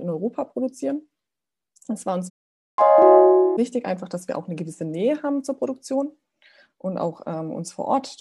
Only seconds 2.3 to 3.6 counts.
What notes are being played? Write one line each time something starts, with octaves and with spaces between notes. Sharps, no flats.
C#5 D#5 F5 G#5 C6
E4 F#4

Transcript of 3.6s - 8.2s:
wichtig, einfach, dass wir auch eine gewisse Nähe haben zur Produktion und auch ähm, uns vor Ort